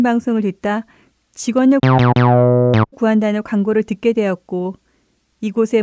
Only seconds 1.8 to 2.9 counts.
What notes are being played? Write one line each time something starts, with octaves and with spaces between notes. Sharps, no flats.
C3
B2
B2
A2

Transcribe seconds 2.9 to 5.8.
구한다는 광고를 듣게 되었고 이곳에